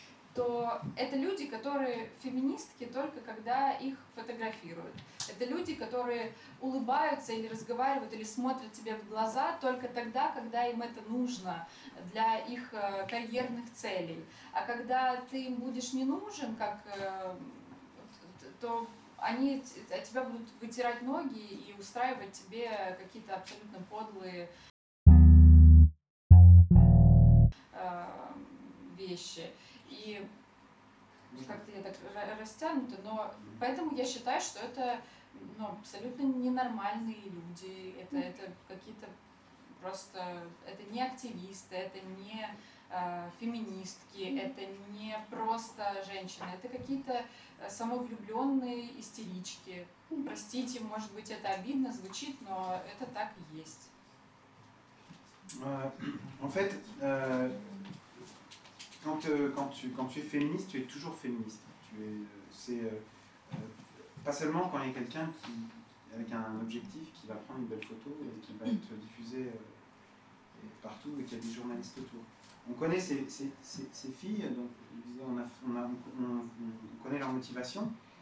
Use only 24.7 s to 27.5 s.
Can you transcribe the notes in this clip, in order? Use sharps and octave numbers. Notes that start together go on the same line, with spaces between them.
D#2 F#3 B3
F2
D#1 F3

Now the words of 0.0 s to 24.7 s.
то это люди, которые феминистки только когда их фотографируют. Это люди, которые улыбаются или разговаривают или смотрят тебе в глаза только тогда, когда им это нужно для их э, карьерных целей. А когда ты им будешь не нужен, как, э, то они от тебя будут вытирать ноги и устраивать тебе какие-то абсолютно подлые